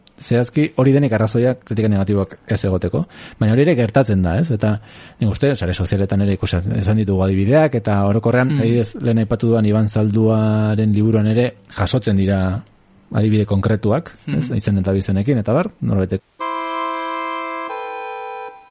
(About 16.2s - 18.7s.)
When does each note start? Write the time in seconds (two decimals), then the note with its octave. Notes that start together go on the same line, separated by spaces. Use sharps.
16.40 E4 C5 C6 D6
17.69 A4 B4 G5